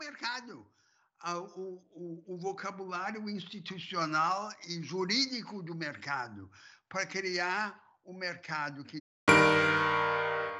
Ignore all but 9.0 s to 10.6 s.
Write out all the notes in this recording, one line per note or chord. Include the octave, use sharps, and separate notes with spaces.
G2 D#3 A#4 D7